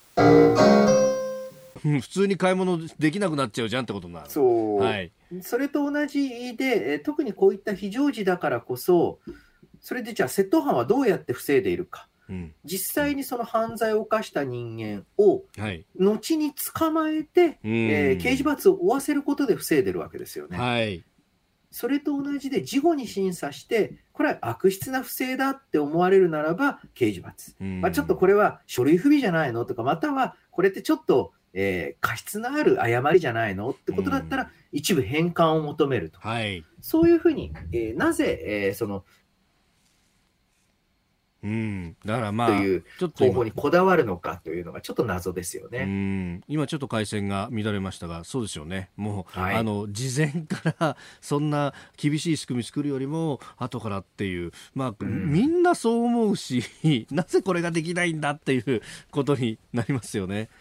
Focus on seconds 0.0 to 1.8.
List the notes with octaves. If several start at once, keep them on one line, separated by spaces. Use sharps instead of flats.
A#1 D#2 A#2
C#2 F#3 C#4 D#4 C#6 D#6
C5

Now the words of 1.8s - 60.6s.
うん 普通に買い物できなくなっちゃうじゃんってことになる。そう。はい。それと同じで、えー特にこういった非常時だからこそ、それでじゃあ窃盗犯はどうやって防いでいるか。うん。実際にその犯罪を犯した人間をはい。後に捕まえて、うんえー刑事罰を負わせることで防いでるわけですよね。はい。それと同じで事後に審査して、これは悪質な不正だって思われるならば刑事罰。うんまあ、ちょっとこれは書類不備じゃないのとか、またはこれってちょっとえー、過失のある誤りじゃないのってことだったら、一部返還を求めると。はい。そういうふうに、えー、なぜ、えー、その、うん。だからまあ、という方法にこだわるのかというのがちょっと謎ですよね。うん。今ちょっと回線が乱れましたが、そうですよね。もう、はい、あの、事前から そんな厳しい仕組み作るよりも、後からっていう、まあ、うん、みんなそう思うし、なぜこれができないんだっていうことになりますよね。